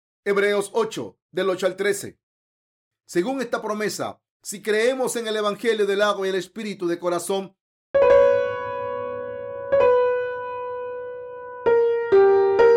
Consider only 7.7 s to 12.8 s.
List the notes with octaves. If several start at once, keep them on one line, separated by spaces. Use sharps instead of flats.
C#5
B4
C#5
C#5
B4
A#4
G4
A#4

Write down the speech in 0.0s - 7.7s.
Hebreos 8, del 8 al 13. Según esta promesa, si creemos en el Evangelio del agua y el Espíritu de corazón,